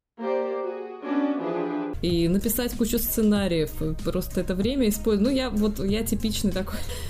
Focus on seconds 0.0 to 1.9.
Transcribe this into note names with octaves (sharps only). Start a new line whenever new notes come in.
A#3 G4 C5 D5
F#4 G#4
B3 C#4 D4 F#4 B4 D5
E3 F3 D4 G4 G#4 B4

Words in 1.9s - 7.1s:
И написать кучу сценариев, просто это время использую. Ну, я вот, я типичный такой